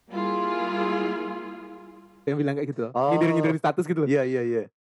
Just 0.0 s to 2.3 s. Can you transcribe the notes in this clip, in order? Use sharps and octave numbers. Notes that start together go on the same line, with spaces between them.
G3 A#3 E4 F4 G#4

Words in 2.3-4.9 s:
yang bilang kayak gitu Oh. nyindir nyindir di status gitu Iya iya iya.